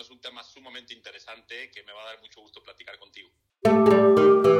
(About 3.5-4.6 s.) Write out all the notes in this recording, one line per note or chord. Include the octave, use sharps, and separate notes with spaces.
A3 G4
G#3
G3
D#3
E3